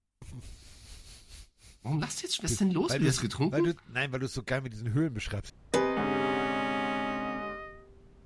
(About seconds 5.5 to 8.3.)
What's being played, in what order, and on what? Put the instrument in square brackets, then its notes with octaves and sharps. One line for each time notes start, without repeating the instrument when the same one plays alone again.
[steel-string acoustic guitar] C3 [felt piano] B4 G#5 [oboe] D#5
[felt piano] G#2 D3 [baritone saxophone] C#4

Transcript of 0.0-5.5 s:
Warum lasst ihr jetzt? Was ist denn los? Weil du- das getrunken? Weil du, nein, weil du es so geil mit diesen Höhlen beschreibst.